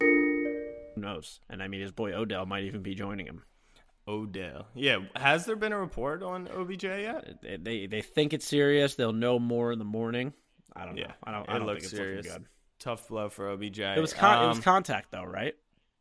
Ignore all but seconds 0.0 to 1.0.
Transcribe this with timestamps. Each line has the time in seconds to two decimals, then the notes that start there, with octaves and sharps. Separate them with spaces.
0.01 D4 F4 A4 A#4 A#6 C#7
0.45 D5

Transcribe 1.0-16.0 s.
knows? And I mean his boy Odell might even be joining him. Odell. Yeah. Has there been a report on OBJ yet? They they, they think it's serious. They'll know more in the morning. I don't Yeah. know. I don't. It I don't looks think it's serious. looking good. Tough blow for OBJ. It was con- it was Um, contact though, right?